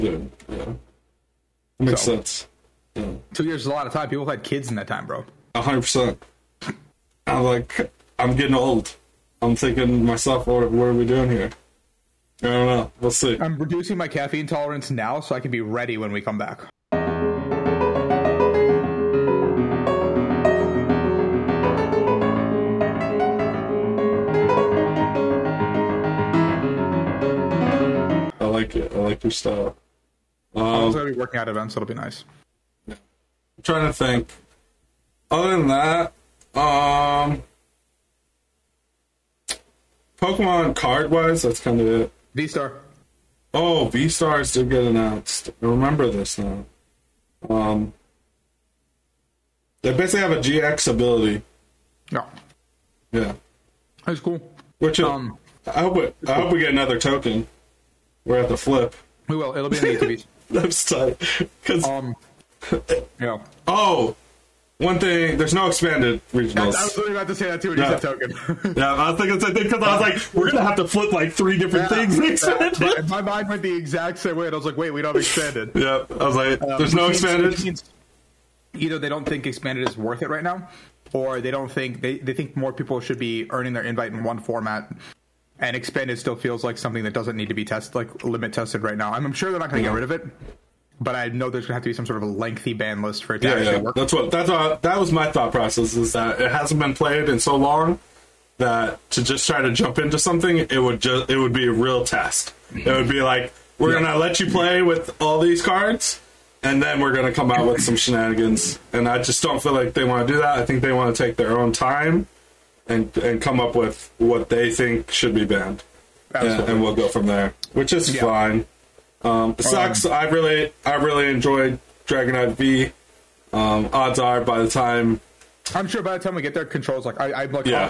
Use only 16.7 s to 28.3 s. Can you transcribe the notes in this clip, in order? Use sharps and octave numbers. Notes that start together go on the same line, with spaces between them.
E2 D#5
E2
G#3
C#3
E2 A4
E2 A4
G#3 B4
C#3 C#5
E2 F#5
E2 D#5
G#3 B4
C#3 G#4
E2
E2
G#3
C#3
F#3 B4
E1
B2
E2
F#3 C#5
E1
B2
E2
F#3 D#5
E1
B2
E2
F#3
E1
B2
E2
A1 B4
A1 A4
G#3 A4
A2 B4
A1 C#5
A1
G#3
A2
A1 D#5
A1
E5
G#3
F#5
A2
A1 E5
A1
G#3
A2
G#3 C#5
G#1
D#3
G#4
G#2 A4
B4
G#3 C#5
G#1
D#4
D#3
D#4
G#2
G#3 C#4
G#1
D#3
G#2
G#3 D#4
G#1
D#3
G#2
E3 E4
G#1
C#3
F#2
E3 C#4
G#1
C#3 C#4
F#2
E3 C#4
B3
G#1
C#4
C#3
F#2
E3 D#4